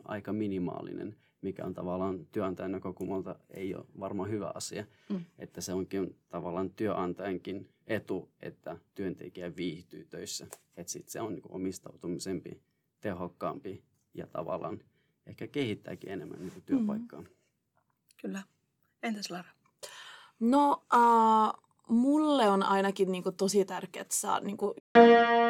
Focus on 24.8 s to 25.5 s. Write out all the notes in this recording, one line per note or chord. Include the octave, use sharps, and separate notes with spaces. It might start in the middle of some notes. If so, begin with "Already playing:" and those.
A#3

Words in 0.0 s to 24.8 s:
aika minimaalinen, mikä on tavallaan työnantajan näkökulmalta ei ole varmaan hyvä asia. Mm. Että se onkin tavallaan työnantajankin etu, että työntekijä viihtyy töissä. Että sitten se on niin omistautumisempi, tehokkaampi ja tavallaan ehkä kehittääkin enemmän niin työpaikkaa. Mm. Kyllä. Entäs Lara? No, uh, mulle on ainakin niin kuin, tosi tärkeää saa, niin kuin,